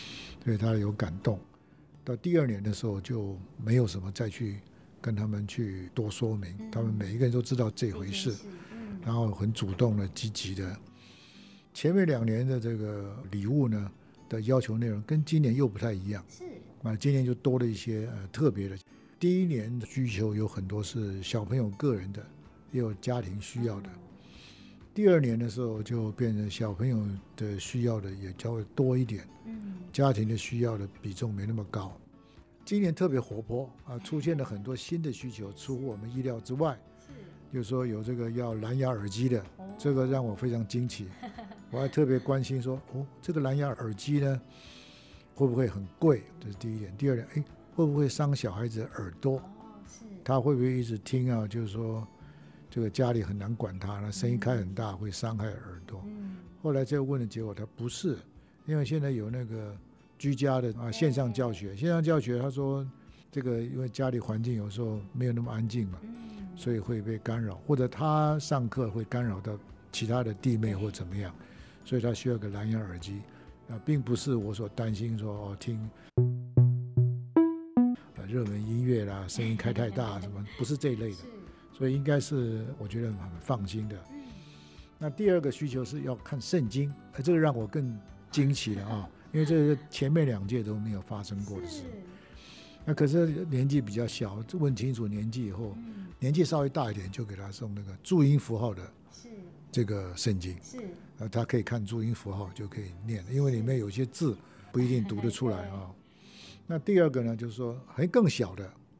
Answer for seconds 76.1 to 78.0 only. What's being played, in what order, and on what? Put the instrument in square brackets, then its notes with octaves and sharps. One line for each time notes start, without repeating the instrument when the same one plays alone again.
[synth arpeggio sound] B2
B2
B2
E4
B3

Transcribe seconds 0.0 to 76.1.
所以他有感动。到第二年的时候就没有什么再去跟他们去多说明，他们每一个人都知道这回事，然后很主动的、积极的。前面两年的这个礼物呢，的要求内容跟今年又不太一样，是啊，今年就多了一些呃特别的。第一年的需求有很多是小朋友个人的，也有家庭需要的。第二年的时候就变成小朋友的需要的也较为多一点，嗯，家庭的需要的比重没那么高。今年特别活泼啊，出现了很多新的需求，出乎我们意料之外。就是说有这个要蓝牙耳机的，这个让我非常惊奇。我还特别关心说，哦，这个蓝牙耳机呢，会不会很贵？这是第一点。第二点，哎，会不会伤小孩子的耳朵？他会不会一直听啊？就是说，这个家里很难管他，那声音开很大，会伤害耳朵。后来这个问的结果，他不是，因为现在有那个居家的啊线上教学，线上教学，他说这个因为家里环境有时候没有那么安静嘛。所以会被干扰，或者他上课会干扰到其他的弟妹或怎么样，所以他需要个蓝牙耳机，啊，并不是我所担心说哦听